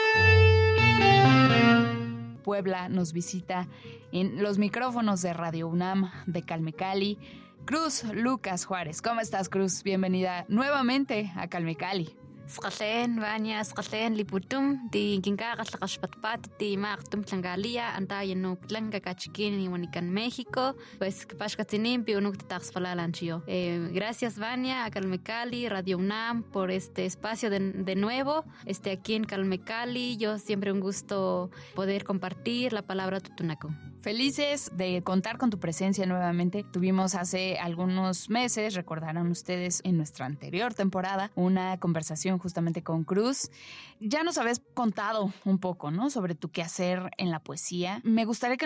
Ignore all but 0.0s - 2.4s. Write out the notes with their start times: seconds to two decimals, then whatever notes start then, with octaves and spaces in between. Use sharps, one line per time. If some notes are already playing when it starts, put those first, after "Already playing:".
Already playing: A4
0.15 F#2
0.78 A#2 A4
1.01 G4
1.10 C3
1.25 C4
1.41 A#2
1.50 A#3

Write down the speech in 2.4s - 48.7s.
Puebla, nos visita en los micrófonos de Radio UNAM de Calmecali. Cruz Lucas Juárez. ¿Cómo estás, Cruz? Bienvenida nuevamente a Calmecali. Sqalén, Baña, Sqalén, Liputum, Di Kinkaga, Tlaqaxpatpat, Di Maqtum, Tlangalia, Antaya, Nuk, Tlanca, Cachiquín, Iwanican, México, pues Pashkatzinim, Piunuk, Taxfalalanchio. Eh, gracias, Vania, a Calmecali, Radio UNAM, por este espacio de, de nuevo. Este, aquí en Calmecali, yo siempre un gusto poder compartir la palabra Tutunaco. Felices de contar con tu presencia nuevamente. Tuvimos hace algunos meses, recordarán ustedes, en nuestra anterior temporada, una conversación justamente con Cruz. Ya nos habías contado un poco, ¿no? Sobre tu quehacer en la poesía. Me gustaría que